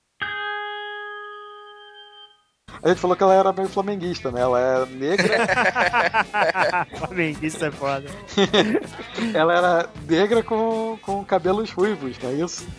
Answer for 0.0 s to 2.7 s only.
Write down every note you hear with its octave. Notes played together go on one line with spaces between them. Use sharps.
G#4 G6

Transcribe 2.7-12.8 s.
A gente falou que ela era meio flamenguista, né? Ela é negra. Flamenguista é foda. ela era negra com, com cabelos ruivos, não é isso?